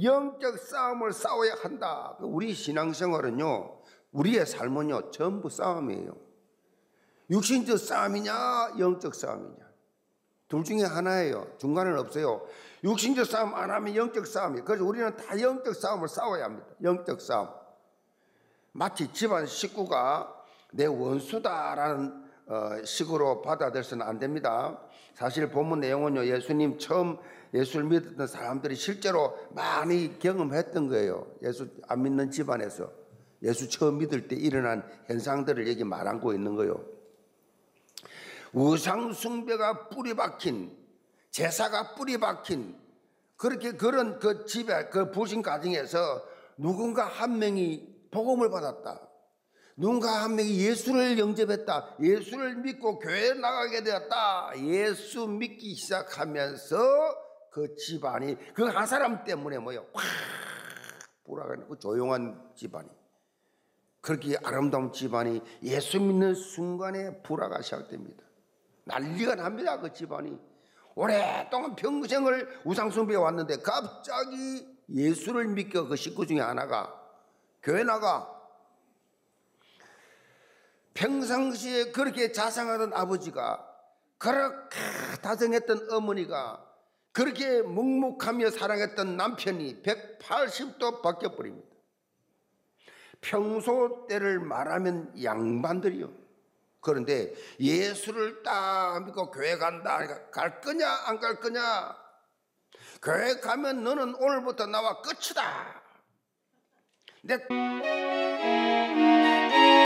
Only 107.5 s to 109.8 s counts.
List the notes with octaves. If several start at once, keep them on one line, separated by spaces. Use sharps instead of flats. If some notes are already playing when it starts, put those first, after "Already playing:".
Already playing: B3 F#4
C#4 F#4 D#5
E5
A#3 E4 G#4
A#3 D#4 F#4
A#5
C#4 E4 G#4 A#5